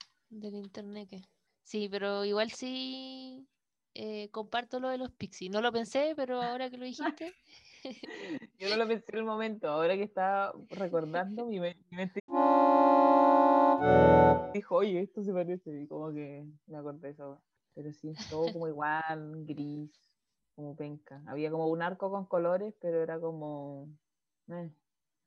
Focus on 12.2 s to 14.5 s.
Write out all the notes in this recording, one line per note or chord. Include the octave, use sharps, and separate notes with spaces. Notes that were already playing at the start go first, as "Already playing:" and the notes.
C#4 D4 F4
E2 B2 F#3 D4 A4 F#5